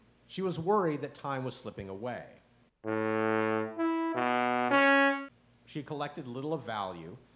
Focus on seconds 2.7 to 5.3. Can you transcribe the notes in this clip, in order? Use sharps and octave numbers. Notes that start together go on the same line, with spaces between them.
A2
E4
B2
C#4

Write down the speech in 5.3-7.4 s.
She collected little of value